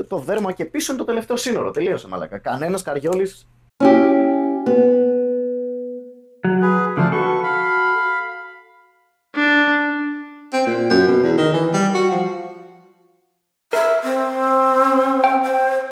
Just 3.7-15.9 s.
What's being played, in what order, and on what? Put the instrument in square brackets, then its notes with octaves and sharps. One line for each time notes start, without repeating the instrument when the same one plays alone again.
[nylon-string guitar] C#4 E4 G4
B3
[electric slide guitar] F#3
[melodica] G#4 B4
[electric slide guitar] D3 F3 [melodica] A3 D4 F5
[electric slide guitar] F#4 A4 [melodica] B4 C#6
[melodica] F5 B5
[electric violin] D4
[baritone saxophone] C4
A#2
F#2
B2
E2
D#3
E3
G3
F#4
F3
[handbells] A#4 [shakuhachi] E5
[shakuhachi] C4
[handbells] G5
[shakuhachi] C5